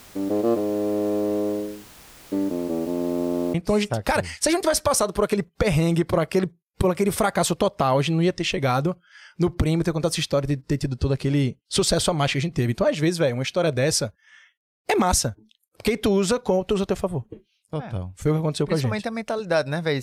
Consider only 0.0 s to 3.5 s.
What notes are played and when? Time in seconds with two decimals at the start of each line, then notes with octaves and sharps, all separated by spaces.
0.15 G2
0.29 G#2
0.43 A#2
0.56 G#2
2.32 G2
2.50 F2
2.68 E2
2.86 F2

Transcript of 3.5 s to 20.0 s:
Então a gente, cara, se a gente tivesse passado por aquele perrengue, por aquele, por aquele fracasso total, a gente não ia ter chegado no prêmio, ter contado essa história, ter, ter tido todo aquele sucesso a mais que a gente teve. Então, às vezes, velho, uma história dessa é massa. Quem tu usa, como tu usa a teu favor. Total. Foi o que aconteceu com a gente. Principalmente a mentalidade, né, velho?